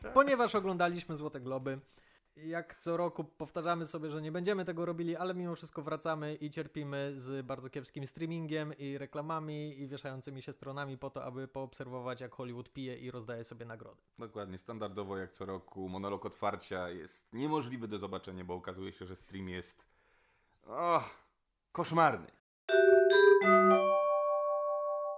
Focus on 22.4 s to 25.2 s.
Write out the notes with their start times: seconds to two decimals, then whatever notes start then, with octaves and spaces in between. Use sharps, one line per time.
22.69 F#4 G4 E5
23.10 G4 G#4 B5
23.41 G3 F#4 E5 D#6
23.71 D5 G5 C#6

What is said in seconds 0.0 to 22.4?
Ponieważ oglądaliśmy Złote Globy, jak co roku powtarzamy sobie, że nie będziemy tego robili, ale mimo wszystko wracamy i cierpimy z bardzo kiepskim streamingiem i reklamami i wieszającymi się stronami po to, aby poobserwować jak Hollywood pije i rozdaje sobie nagrody. Dokładnie, standardowo jak co roku monolog otwarcia jest niemożliwy do zobaczenia, bo okazuje się, że stream jest oh, koszmarny.